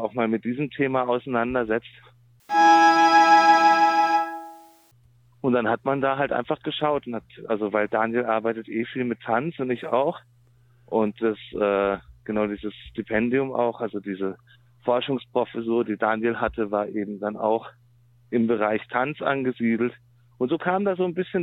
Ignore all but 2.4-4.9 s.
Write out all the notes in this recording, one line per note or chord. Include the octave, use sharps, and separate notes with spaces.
E4 G#5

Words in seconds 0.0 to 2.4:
auch mal mit diesem Thema auseinandersetzt.